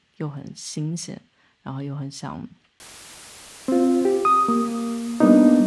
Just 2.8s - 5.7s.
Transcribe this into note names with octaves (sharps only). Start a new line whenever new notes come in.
C4 F4
G4
D#6
A#3
G3 A#3 B3 D4 D#4